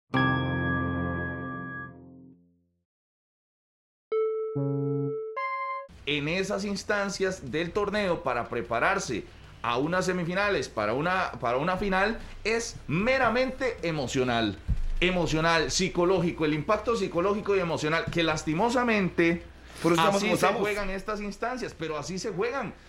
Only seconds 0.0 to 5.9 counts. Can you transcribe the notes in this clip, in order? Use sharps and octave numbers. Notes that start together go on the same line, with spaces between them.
C2 F2 C3 D#3 C4 D6 G#6
A4
C#3
C#5 C6